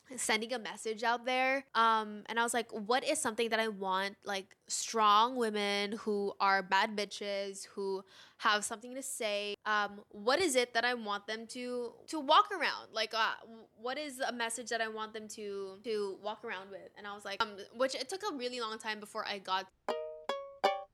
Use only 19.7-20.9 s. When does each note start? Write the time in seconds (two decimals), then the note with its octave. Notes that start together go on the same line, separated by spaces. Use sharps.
19.88 A#4 D#5
20.29 C#5
20.64 C#5 D5 G5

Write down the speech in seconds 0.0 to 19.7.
sending a message out there. Um, and I was like, what is something that I want like strong women who are bad bitches who have something to say? Um, what is it that I want them to to walk around? Like, uh, what is a message that I want them to to walk around with? And I was like, um, which it took a really long time before I got